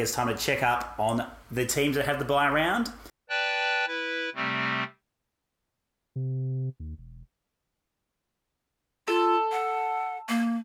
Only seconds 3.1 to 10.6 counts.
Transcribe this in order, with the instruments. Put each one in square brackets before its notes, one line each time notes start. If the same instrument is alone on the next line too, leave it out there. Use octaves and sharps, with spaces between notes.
[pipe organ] B4 D5 G5 A5 F#6
E4 B4
C3 G3 A3 C4
[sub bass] C3
D#2
E1
[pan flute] F4 [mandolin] A4
[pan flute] F#5
A#3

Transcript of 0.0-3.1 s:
It's time to check up on the teams that have the bye round